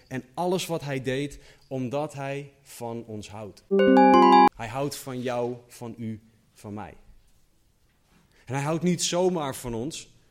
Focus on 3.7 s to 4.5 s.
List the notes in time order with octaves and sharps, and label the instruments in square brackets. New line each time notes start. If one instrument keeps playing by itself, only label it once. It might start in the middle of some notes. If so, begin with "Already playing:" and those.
Already playing: [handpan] G3 G4
[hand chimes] C5
[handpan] C4
[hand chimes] G#5
[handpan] F4 [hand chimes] C6
[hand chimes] B5
G#5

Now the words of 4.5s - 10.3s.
Hij houdt van jou, van u, van mij. En hij houdt niet zomaar van ons,